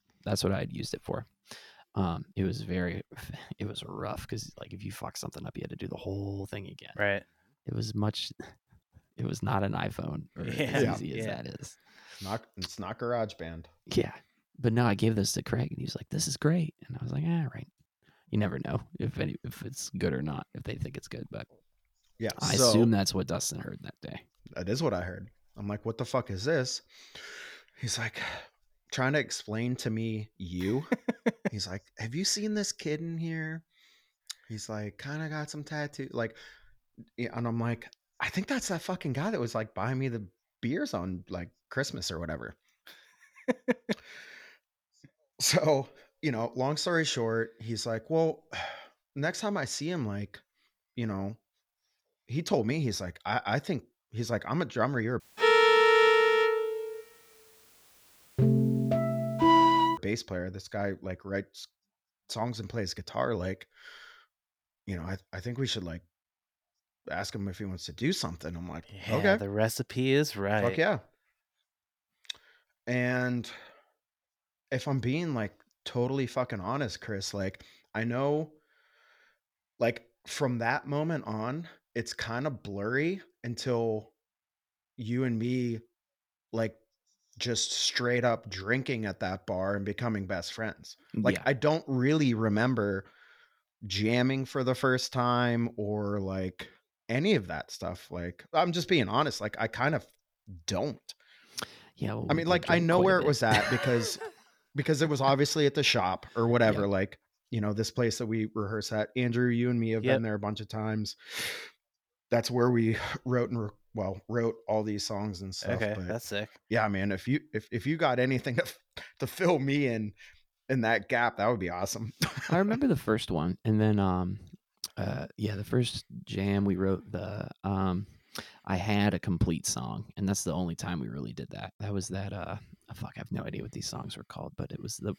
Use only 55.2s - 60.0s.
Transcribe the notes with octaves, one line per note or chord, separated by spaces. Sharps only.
A4 A#4
C3 A3
E5
E4 B5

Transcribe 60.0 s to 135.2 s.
bass player this guy like writes songs and plays guitar like you know i, I think we should like ask him if he wants to do something i'm like Yeah. okay The recipe is right. fuck yeah and if i'm being like totally fucking honest chris like i know like from that moment on it's kind of blurry until you and me like just straight up drinking at that bar and becoming best friends. Like yeah. I don't really remember jamming for the first time or like any of that stuff. Like I'm just being honest, like I kind of don't. Yeah. well, I mean like I know where it was at because because it was obviously at the shop or whatever Yeah. like you know this place that we rehearse at. Andrew, you and me have Yep. been there a bunch of times. That's where we wrote and re- well wrote all these songs and stuff. Okay. That's sick. yeah man if you if, if you got anything to, to fill me in in that gap, that would be awesome. I remember the first one, and then um, uh, yeah, the first jam we wrote the um, I had a complete song, and that's the only time we really did that. That was that uh, oh, fuck, I have no idea what these songs were called, but it was the